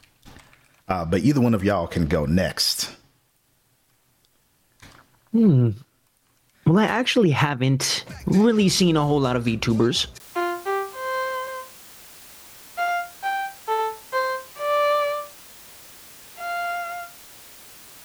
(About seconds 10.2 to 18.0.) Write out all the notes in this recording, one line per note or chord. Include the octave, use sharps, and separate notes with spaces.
F4
G4
C5
F5
G5
A4
C5
D5
F5